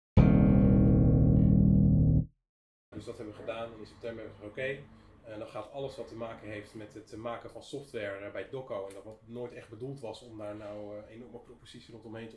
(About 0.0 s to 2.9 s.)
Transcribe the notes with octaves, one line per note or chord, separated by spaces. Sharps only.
D#1 C2 D#3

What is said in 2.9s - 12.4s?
Dus dat hebben we gedaan. In september hebben we gezegd oké. En dan gaat alles wat te maken heeft met het maken van software eh, bij Doco. En dat wat nooit echt bedoeld was om daar nou eh, enorme propositie rondomheen te